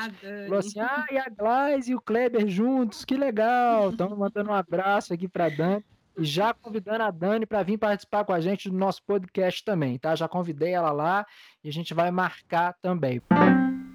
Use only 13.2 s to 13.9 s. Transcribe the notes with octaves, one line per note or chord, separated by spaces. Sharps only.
F3
D4
F#3
C4